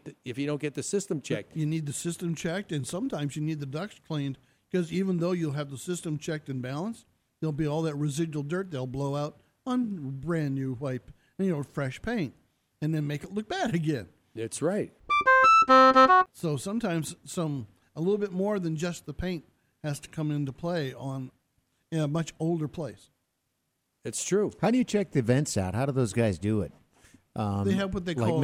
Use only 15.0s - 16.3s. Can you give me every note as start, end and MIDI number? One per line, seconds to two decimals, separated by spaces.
15.10 15.20 86
15.26 15.44 72
15.44 15.62 88
15.69 15.90 60
15.95 16.05 60
16.08 16.21 66